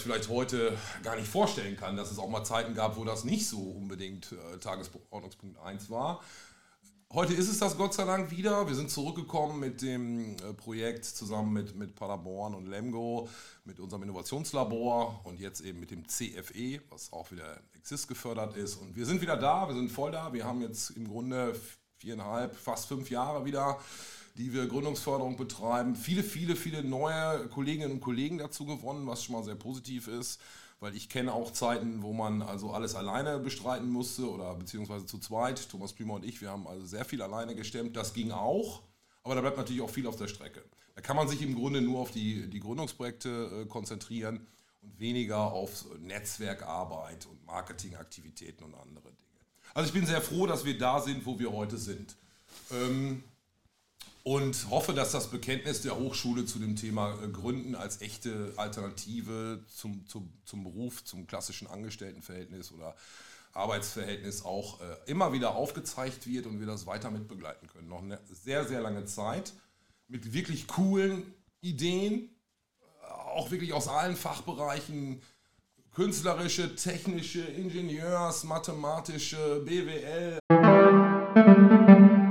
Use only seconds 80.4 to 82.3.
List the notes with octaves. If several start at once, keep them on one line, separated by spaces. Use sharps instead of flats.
E3
A3
G3
A3
G3
A3
G3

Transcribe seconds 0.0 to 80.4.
vielleicht heute gar nicht vorstellen kann, dass es auch mal Zeiten gab, wo das nicht so unbedingt äh, Tagesordnungspunkt 1 war. Heute ist es das Gott sei Dank wieder. Wir sind zurückgekommen mit dem äh, Projekt zusammen mit, mit Paderborn und Lemgo, mit unserem Innovationslabor und jetzt eben mit dem CFE, was auch wieder Exist gefördert ist. Und wir sind wieder da, wir sind voll da. Wir haben jetzt im Grunde viereinhalb, fast fünf Jahre wieder die wir Gründungsförderung betreiben. Viele, viele, viele neue Kolleginnen und Kollegen dazu gewonnen, was schon mal sehr positiv ist, weil ich kenne auch Zeiten, wo man also alles alleine bestreiten musste oder beziehungsweise zu zweit. Thomas Prima und ich, wir haben also sehr viel alleine gestemmt. Das ging auch. Aber da bleibt natürlich auch viel auf der Strecke. Da kann man sich im Grunde nur auf die, die Gründungsprojekte äh, konzentrieren und weniger auf Netzwerkarbeit und Marketingaktivitäten und andere Dinge. Also ich bin sehr froh, dass wir da sind, wo wir heute sind. Ähm, und hoffe, dass das Bekenntnis der Hochschule zu dem Thema äh, Gründen als echte Alternative zum, zum, zum Beruf, zum klassischen Angestelltenverhältnis oder Arbeitsverhältnis auch äh, immer wieder aufgezeigt wird und wir das weiter mitbegleiten können. Noch eine sehr, sehr lange Zeit mit wirklich coolen Ideen, äh, auch wirklich aus allen Fachbereichen künstlerische, technische, Ingenieurs, mathematische, BWL,